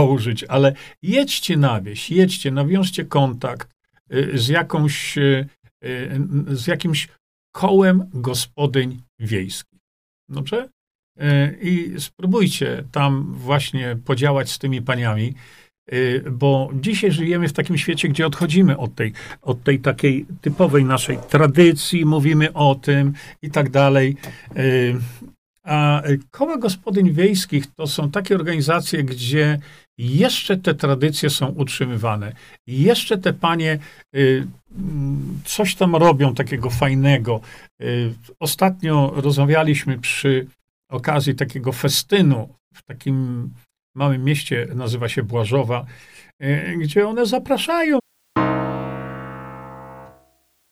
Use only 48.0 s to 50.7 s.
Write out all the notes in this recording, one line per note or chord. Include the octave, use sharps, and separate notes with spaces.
C2 D#4 C6